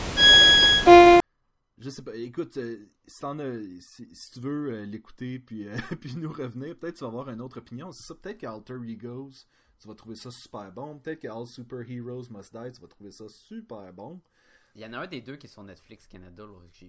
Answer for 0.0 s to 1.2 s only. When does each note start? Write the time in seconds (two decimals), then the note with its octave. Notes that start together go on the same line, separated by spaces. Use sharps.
0.19 G#6
0.87 F4